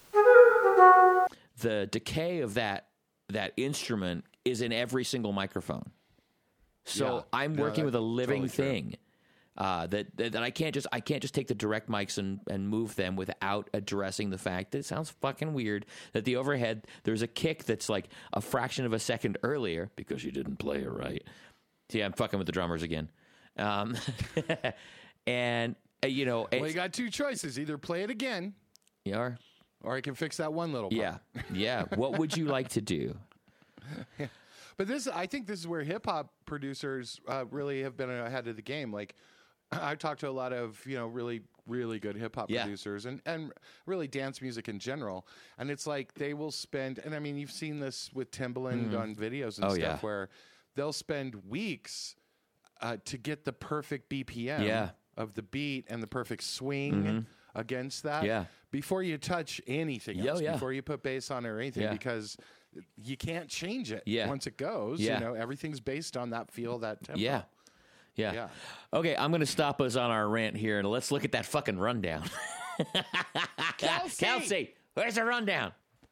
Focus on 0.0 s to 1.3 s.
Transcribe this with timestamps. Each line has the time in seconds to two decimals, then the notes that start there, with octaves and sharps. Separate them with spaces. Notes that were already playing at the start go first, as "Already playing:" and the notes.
0.13 G#4
0.24 B4
0.34 A#4
0.49 A4
0.62 G4
0.76 F#4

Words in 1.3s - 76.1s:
the decay of that that instrument is in every single microphone. So Yeah. I'm No, working with a living totally thing. Uh, that, that that I can't just I can't just take the direct mics and, and move them without addressing the fact that it sounds fucking weird that the overhead there's a kick that's like a fraction of a second earlier because you didn't play it right. See, I'm fucking with the drummers again, um, and uh, you know, well, you got two choices: either play it again, you are, or I can fix that one little. Part. yeah, yeah. What would you like to do? But this, I think, this is where hip hop producers uh, really have been ahead of the game. Like, I've talked to a lot of you know really really good hip hop Yeah. producers and and really dance music in general. And it's like they will spend, and I mean, you've seen this with Timbaland on videos and Oh, stuff yeah. where they'll spend weeks uh, to get the perfect BPM Yeah. of the beat and the perfect swing. Against that. Yeah. Before you touch anything else, yeah. before you put bass on it or anything, Yeah. because you can't change it Yeah. once it goes. Yeah. You know, everything's based on that feel, that tempo. Yeah. Yeah. Yeah. Okay, I'm going to stop us on our rant here and let's look at that fucking rundown. Kelsey! Kelsey, where's the rundown?